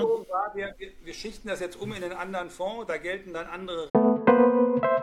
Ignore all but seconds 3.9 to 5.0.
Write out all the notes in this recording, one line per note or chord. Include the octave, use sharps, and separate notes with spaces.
A3 B3
A#3 B3 B4 C5
C5 E5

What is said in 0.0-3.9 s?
War, wir, wir, schichten das jetzt um in einen anderen Fonds, da gelten dann andere